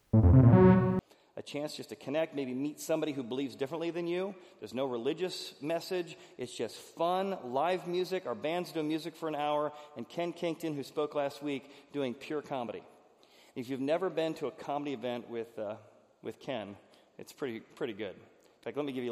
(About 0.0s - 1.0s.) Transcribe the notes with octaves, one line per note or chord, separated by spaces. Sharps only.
A2
F2
C3
A#2
F#3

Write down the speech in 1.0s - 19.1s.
A chance just to connect, maybe meet somebody who believes differently than you. There's no religious message. It's just fun, live music. Our band's doing music for an hour, and Ken Kington, who spoke last week, doing pure comedy. If you've never been to a comedy event with, uh, with Ken, it's pretty, pretty good. In fact, let me give you